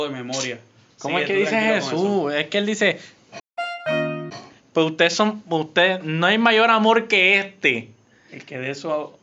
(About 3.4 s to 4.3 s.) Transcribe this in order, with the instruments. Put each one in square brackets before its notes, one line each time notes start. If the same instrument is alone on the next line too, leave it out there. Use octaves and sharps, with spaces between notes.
[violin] F5
[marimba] D#3 A#3 C#4 F4 [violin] D#5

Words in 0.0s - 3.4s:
de memoria. ¿Cómo Sigue es que dice eso. Jesús? Es que él dice,